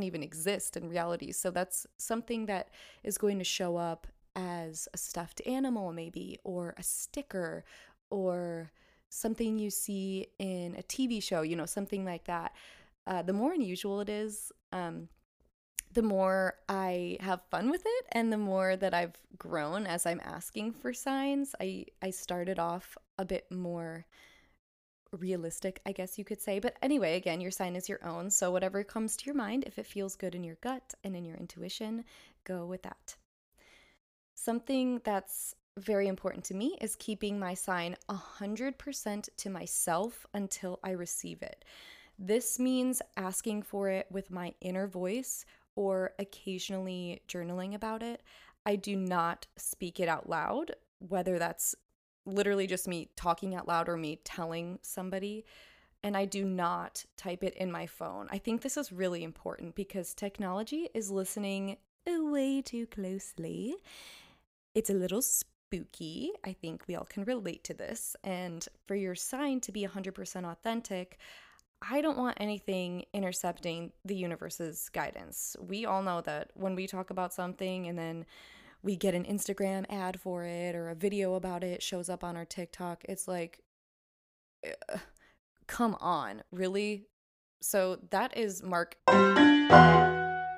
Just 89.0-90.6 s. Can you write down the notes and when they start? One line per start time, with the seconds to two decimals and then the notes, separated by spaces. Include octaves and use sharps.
89.08 G3 C5
89.36 D4 G#6 A#6
89.70 E2 F#4 D5 F5 C6 F#6
89.94 F#4